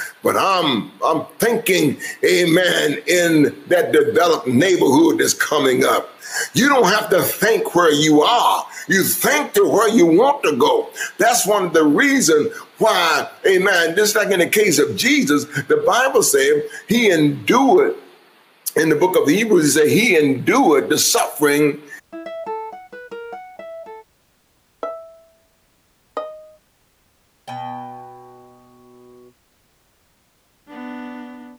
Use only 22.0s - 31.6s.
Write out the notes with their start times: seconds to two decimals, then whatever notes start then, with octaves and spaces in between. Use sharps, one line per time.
22.12 E4
22.26 E5
22.46 A4
22.72 F#5
22.92 B4
23.11 A#4
23.32 F#5
23.59 E5
23.86 A4
24.83 E5
26.17 D#5
27.48 B2 G5
30.68 B3 D4